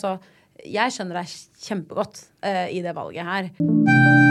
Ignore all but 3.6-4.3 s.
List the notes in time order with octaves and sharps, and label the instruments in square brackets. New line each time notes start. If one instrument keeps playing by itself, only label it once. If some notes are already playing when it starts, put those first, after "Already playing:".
Already playing: [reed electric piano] E3 D4
A3
[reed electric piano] C3 [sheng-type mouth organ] G5
[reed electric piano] D4